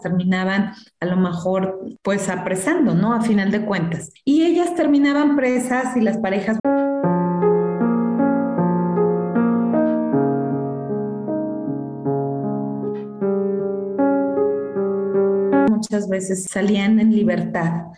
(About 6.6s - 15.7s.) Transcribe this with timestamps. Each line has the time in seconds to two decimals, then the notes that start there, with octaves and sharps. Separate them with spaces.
6.65 C#4
7.03 F3
7.42 G#4
7.81 A#3
8.19 C#4
8.58 F3
8.96 G#4
9.35 A#3
9.73 D#4
10.12 C#3
10.51 C#3
10.89 G#3
11.28 D#4
11.67 C#3
12.05 C#3
12.43 G#3
12.83 G#4
13.21 G3
13.59 G3
13.98 C#4
14.37 G#4
14.75 G3
15.14 G3
15.52 C#4